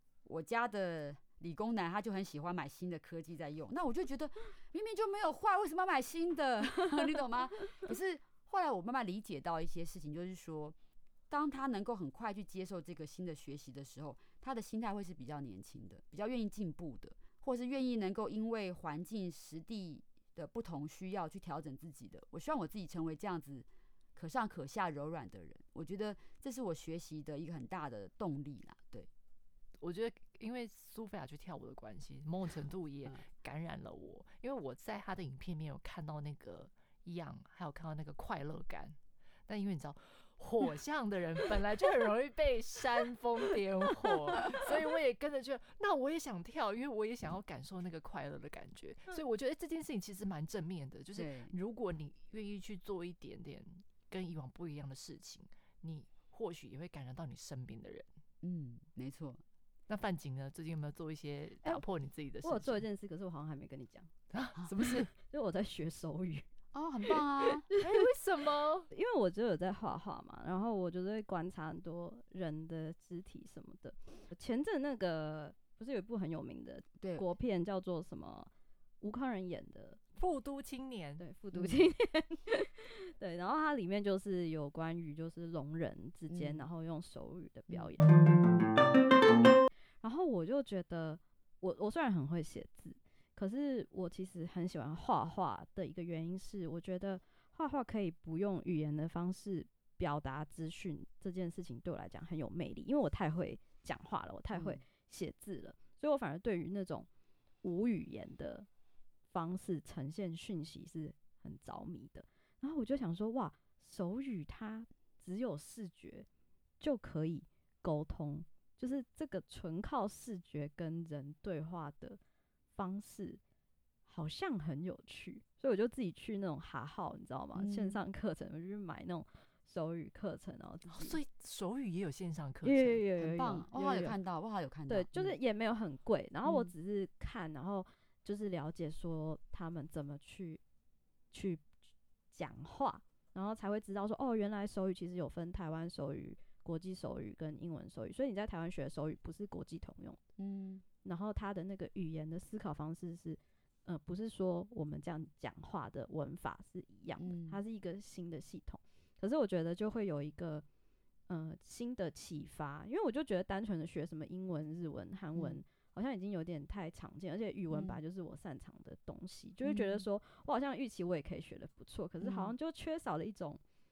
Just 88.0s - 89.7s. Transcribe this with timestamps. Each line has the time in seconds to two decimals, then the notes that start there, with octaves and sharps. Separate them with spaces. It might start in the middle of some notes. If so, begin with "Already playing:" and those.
Already playing: D#3 D5
88.09 F3
88.26 F3
88.44 A2
88.60 A2
88.77 C3 D5
88.94 C4
89.11 C4 C5
89.22 A4
89.28 A#2
89.45 C4 C5